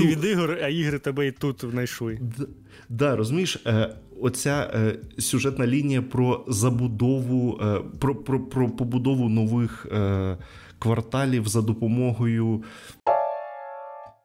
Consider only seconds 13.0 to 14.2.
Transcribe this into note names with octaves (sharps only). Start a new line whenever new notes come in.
C#5 D5 E5 F5 G#5 A5